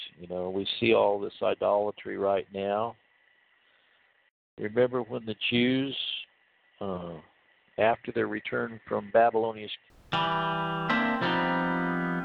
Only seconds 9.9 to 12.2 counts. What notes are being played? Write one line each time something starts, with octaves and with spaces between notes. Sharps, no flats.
E3 G3
A#3 C4 D4 C5 E5
F3 G3 A3 B3 C4 D#4